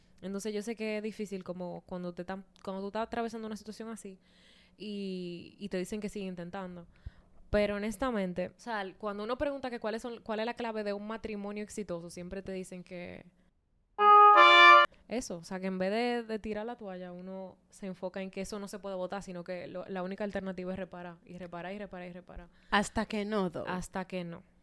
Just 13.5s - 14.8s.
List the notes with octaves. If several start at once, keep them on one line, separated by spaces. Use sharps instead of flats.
G#4
F4 D5